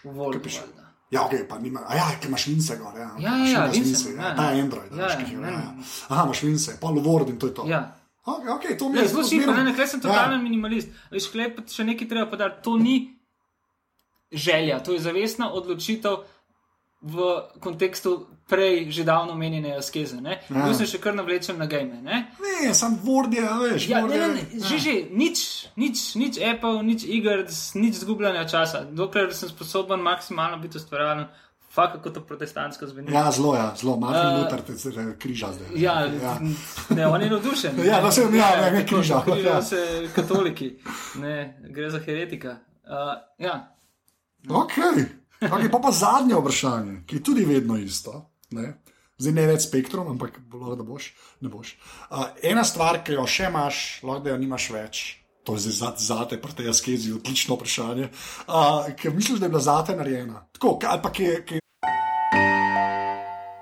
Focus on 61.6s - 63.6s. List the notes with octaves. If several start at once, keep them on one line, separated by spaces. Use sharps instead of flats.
F#5 A5 A#6
G2 D4 A#5 A#6 D#7
F5